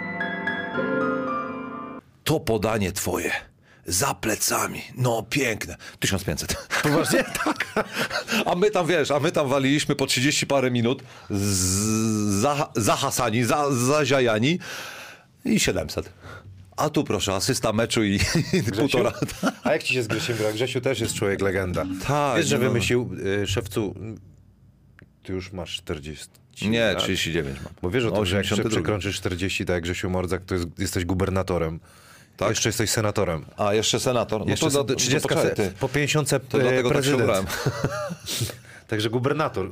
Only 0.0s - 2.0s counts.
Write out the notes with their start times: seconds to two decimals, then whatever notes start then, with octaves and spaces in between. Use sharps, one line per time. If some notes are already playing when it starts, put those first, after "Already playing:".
Already playing: G2 F3 B6
0.20 G#6
0.47 G#6
0.74 D3 G3 C4 F6
1.01 D#6
1.27 D6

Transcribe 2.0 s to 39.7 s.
to podanie twoje. Za plecami. No, piękne. 1500. Poważnie? tak. A my tam, wiesz, a my tam waliliśmy po 30 parę minut, za, zahasani, za, zaziajani i 700. A tu proszę, asysta meczu i, i półtora. A jak ci się z Grzesiem gra? Grzesiu też jest człowiek legenda. Tak, Wiesz, że no. wymyślił y, szewcu... Ty już masz 40. Nie, lat. 39 mam. Bo wiesz o tym, że jak 82. przekroczysz 40, tak jak Grzesiu Mordzak, to jest, jesteś gubernatorem. Tak? Jeszcze jesteś senatorem. A jeszcze senator. No Jeszcze to, to, 30 poczekaj, ty. po 50 To dlatego tak się prezydent. ubrałem. Także gubernator.